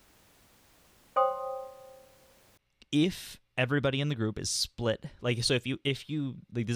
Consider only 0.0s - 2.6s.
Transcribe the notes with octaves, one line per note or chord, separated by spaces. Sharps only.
C5 C#5 G5 C6 D#6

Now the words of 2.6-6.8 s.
if everybody in the group is split like so if you if you like this